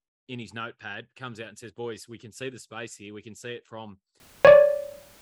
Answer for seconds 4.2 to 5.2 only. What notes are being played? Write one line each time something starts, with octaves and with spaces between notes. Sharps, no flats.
C#5 D5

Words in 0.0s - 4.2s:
in his notepad, comes out and says, Boys, we can see the space here. We can see it from